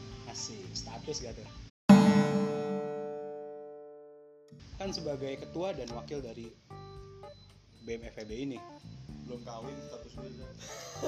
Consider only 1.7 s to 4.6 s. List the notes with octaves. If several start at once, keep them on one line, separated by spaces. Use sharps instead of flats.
D3 G3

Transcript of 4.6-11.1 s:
Kan sebagai ketua dan wakil dari BMFB ini, belum kawin status beda